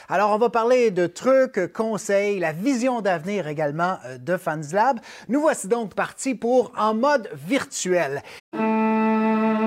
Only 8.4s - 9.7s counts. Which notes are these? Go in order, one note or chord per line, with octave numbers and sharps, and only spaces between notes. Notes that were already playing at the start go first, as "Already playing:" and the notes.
A3